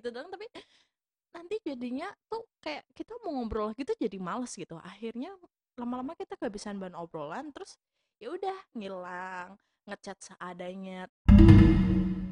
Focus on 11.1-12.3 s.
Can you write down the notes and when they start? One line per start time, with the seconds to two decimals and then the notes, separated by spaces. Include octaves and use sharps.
11.28 G3
11.38 E4
11.48 D#3
11.58 F#3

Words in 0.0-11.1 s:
gitu dong tapi nanti jadinya tuh kayak kita mau ngobrol gitu jadi males gitu. Akhirnya lama-lama kita kehabisan bahan obrolan terus ya udah ngilang ngechat seadanya